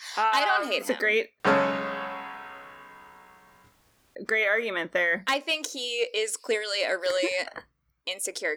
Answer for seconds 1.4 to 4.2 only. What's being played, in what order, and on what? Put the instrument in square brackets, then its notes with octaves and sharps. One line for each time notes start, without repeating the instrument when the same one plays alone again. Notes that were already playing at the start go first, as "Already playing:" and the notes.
[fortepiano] B1 C#3 G#3 A4 C#5 F6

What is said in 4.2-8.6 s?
great argument there. I think he is clearly a really insecure